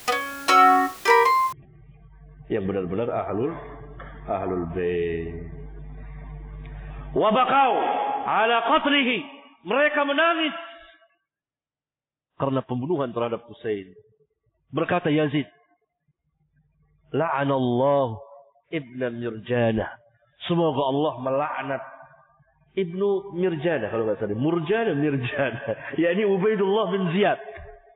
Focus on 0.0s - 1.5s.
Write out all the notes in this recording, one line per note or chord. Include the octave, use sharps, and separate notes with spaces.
B3 C#4
C#4 F#4 E6
G4 A#4 B5
C6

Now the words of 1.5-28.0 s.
Yang benar-benar ahlul ahlul bait. Wabakau ala qatlihi. Mereka menangis karena pembunuhan terhadap Husain. Berkata Yazid, La'anallah Ibn Mirjana. Semoga Allah melaknat Ibnu Mirjana kalau nggak salah. Murjana Mirjana. Ya ini Ubaidullah bin Ziyad.